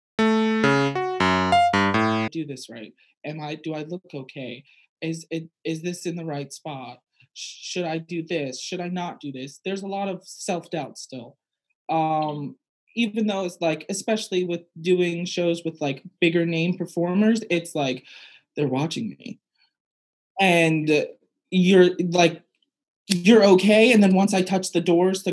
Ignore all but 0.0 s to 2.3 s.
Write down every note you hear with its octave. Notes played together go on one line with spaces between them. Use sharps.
A3
C#3
F#4
F#2
F5
G2
A2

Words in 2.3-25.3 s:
do this right? Am i do i look okay is it is this in the right spot? Should i do this? Should i not do this? There's a lot of self-doubt still. Um even though it's like especially with doing shows with like bigger name performers it's like they're watching me. And you're like you're okay and then once i touch the doors to